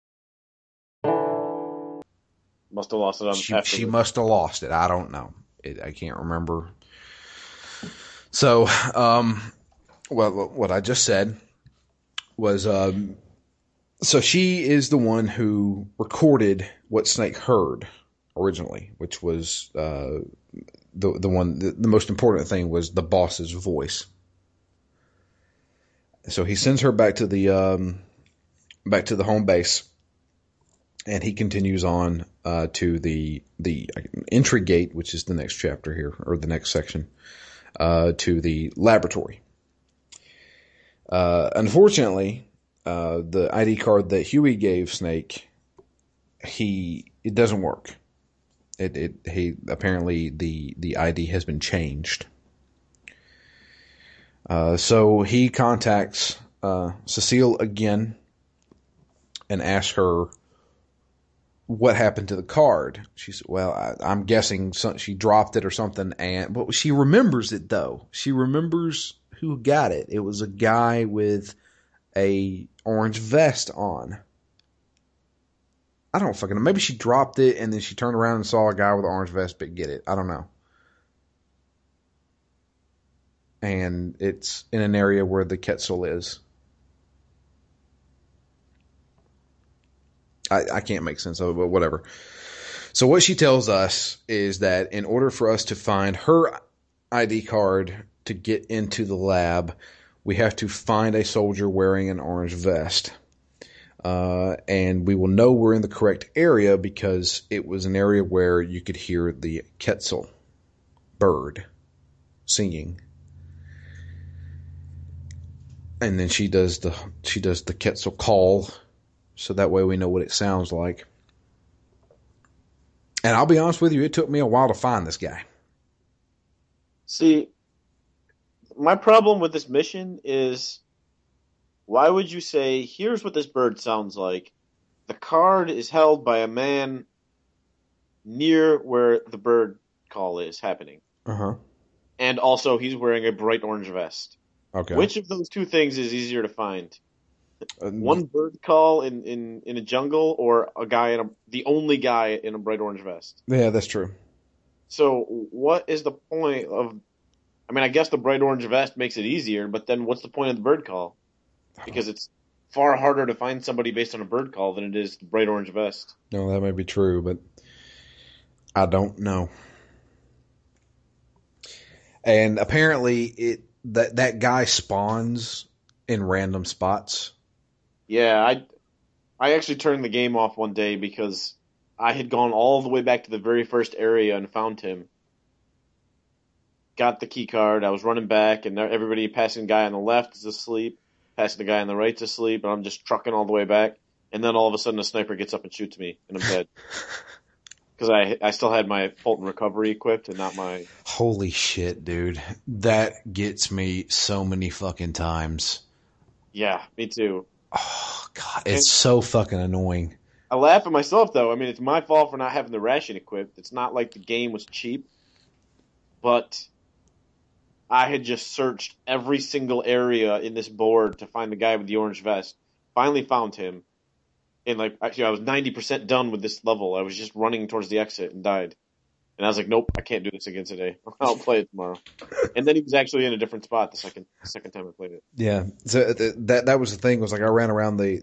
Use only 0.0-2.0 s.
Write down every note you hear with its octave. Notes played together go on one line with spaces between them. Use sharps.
D3 E3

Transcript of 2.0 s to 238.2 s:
Must have lost it on She, she must have lost it. I don't know. It, I can't remember. So, um, well, what I just said was, um, so she is the one who recorded what Snake heard originally, which was uh, the the one. The, the most important thing was the boss's voice. So he sends her back to the um, back to the home base, and he continues on uh, to the the entry gate, which is the next chapter here or the next section, uh, to the laboratory. Uh, unfortunately, uh, the ID card that Huey gave Snake, he it doesn't work. It it he apparently the the ID has been changed. Uh, so he contacts uh, Cecile again and asks her what happened to the card. She said, "Well, I, I'm guessing some, she dropped it or something." And but she remembers it though. She remembers who got it. It was a guy with a orange vest on. I don't fucking know. Maybe she dropped it and then she turned around and saw a guy with an orange vest but get it. I don't know. And it's in an area where the Quetzal is. I, I can't make sense of it, but whatever. So what she tells us is that in order for us to find her ID card to get into the lab, we have to find a soldier wearing an orange vest. Uh, and we will know we're in the correct area because it was an area where you could hear the Quetzal bird singing. And then she does the she does the Quetzal call, so that way we know what it sounds like. And I'll be honest with you, it took me a while to find this guy. See, my problem with this mission is why would you say, here's what this bird sounds like? The card is held by a man near where the bird call is happening. Uh huh. And also, he's wearing a bright orange vest. Okay. Which of those two things is easier to find? Uh, One bird call in, in, in a jungle, or a guy in a the only guy in a bright orange vest? Yeah, that's true. So, what is the point of? I mean, I guess the bright orange vest makes it easier, but then what's the point of the bird call? Because it's far harder to find somebody based on a bird call than it is the bright orange vest. No, that may be true, but I don't know. And apparently, it that that guy spawns in random spots. Yeah, I I actually turned the game off one day because I had gone all the way back to the very first area and found him. Got the key card. I was running back, and everybody passing the guy on the left is asleep, passing the guy on the right right's asleep, and I'm just trucking all the way back. And then all of a sudden, a sniper gets up and shoots me, and I'm dead. Because I I still had my Fulton recovery equipped and not my Holy shit, dude. That gets me so many fucking times. yeah me too. Oh god, it's so fucking annoying. I laugh at myself though. I mean, it's my fault for not having the ration equipped. It's not like the game was cheap, but I had just searched every single area in this board to find the guy with the orange vest. Finally found him, and like actually, I was ninety percent done with this level. I was just running towards the exit and died. And I was like, nope, I can't do this again today. I'll play it tomorrow. And then he was actually in a different spot the second second time I played it. Yeah, so uh, th- that that was the thing was like I ran around the